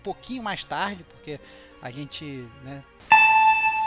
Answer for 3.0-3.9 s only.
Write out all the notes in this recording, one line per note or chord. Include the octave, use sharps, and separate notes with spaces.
A5